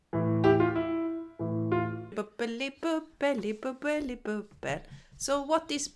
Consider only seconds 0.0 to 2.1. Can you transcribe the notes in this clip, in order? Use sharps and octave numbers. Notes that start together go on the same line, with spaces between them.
A2 E3
E4 G4
F4
E4
A2 E3
F4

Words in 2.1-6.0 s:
bubbeli bubbeli bubbeli bubbel. So what is